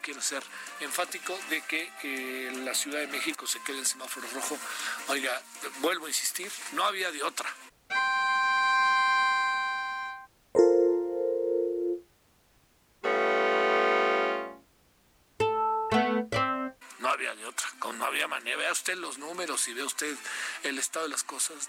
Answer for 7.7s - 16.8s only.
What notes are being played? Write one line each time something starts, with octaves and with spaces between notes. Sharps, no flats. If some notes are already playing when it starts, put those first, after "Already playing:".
G5 C6
F4 A4 A#4 C5
G3 A3 B3 C#4 F4
A4
A3 B3
C4 D5 E5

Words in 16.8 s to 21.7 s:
No había de otra, no había manera. Vea usted los números y vea usted el estado de las cosas.